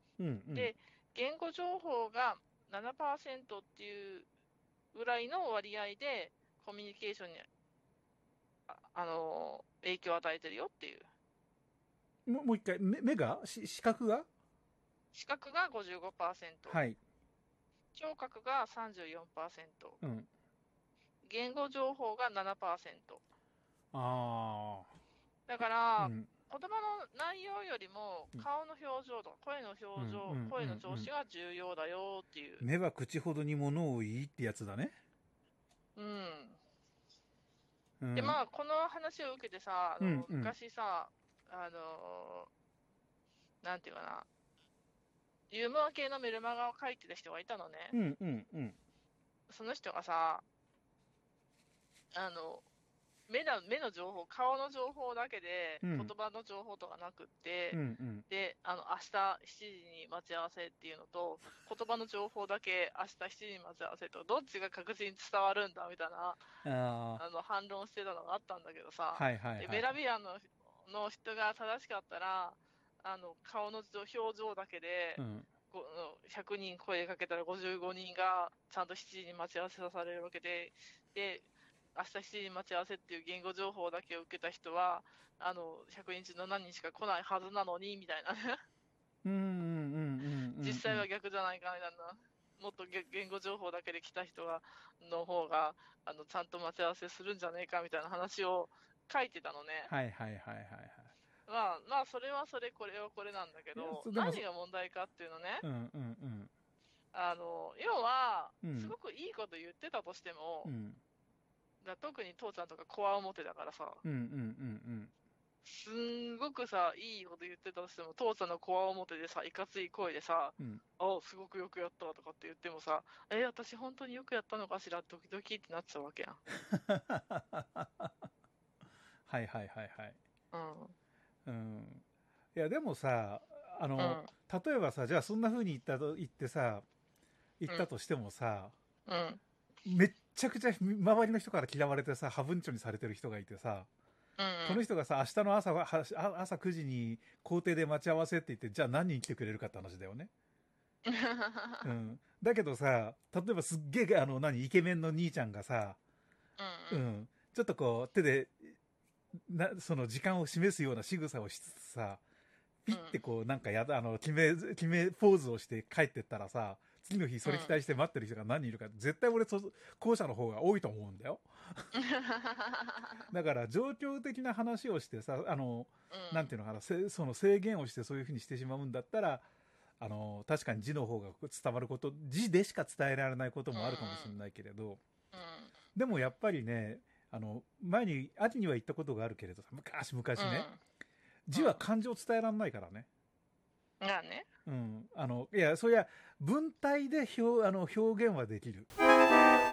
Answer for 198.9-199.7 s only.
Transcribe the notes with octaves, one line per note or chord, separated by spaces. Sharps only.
C4 E4 G#4 G5
G#5
A5
B3 D#4 G4